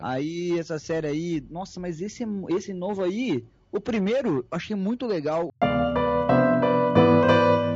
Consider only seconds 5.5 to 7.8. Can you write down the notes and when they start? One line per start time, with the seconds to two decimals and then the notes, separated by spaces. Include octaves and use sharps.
5.62 D2 C3 E3 G#3 B3 D5 F5
5.96 B4 D5
6.29 C3 F3 B3 D4 C5 E5
6.62 B4 D5
6.95 G#2 E3 B3 E4 B4 D5
7.23 C5
7.28 B4 D5